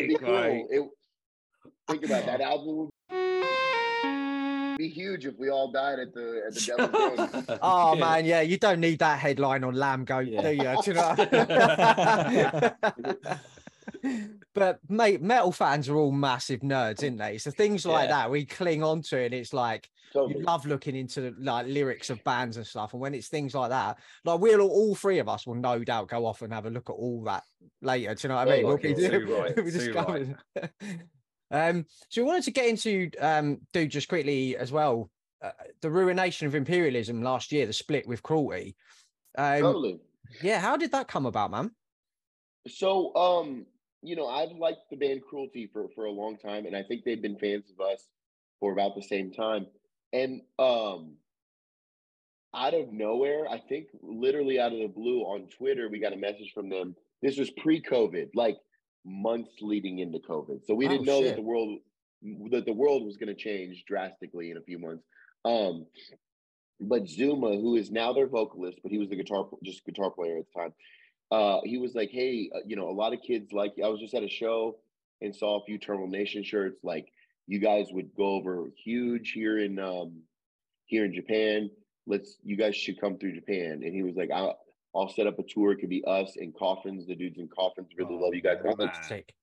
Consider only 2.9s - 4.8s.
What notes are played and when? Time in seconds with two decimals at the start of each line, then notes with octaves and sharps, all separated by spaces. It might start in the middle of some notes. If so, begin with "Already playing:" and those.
3.11 F#4
3.42 C5
3.73 A#4
4.05 C#4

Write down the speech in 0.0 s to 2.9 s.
sick, mate. cool. It, think about that album would